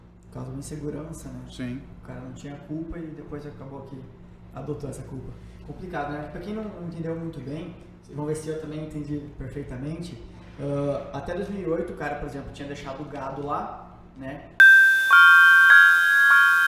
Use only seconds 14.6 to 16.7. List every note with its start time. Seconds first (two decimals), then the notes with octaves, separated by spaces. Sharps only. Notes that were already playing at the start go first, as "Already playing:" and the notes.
Already playing: G6
15.11 C#6 F6
15.70 C#6 F6 G#6
16.30 C#6 F6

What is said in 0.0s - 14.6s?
Por causa de insegurança, né? Sim. O cara não tinha culpa e depois acabou que adotou essa culpa. Complicado, né? Para quem não entendeu muito bem, vamos ver se eu também entendi perfeitamente. Uh, até 2008, o cara, por exemplo, tinha deixado o gado lá, né?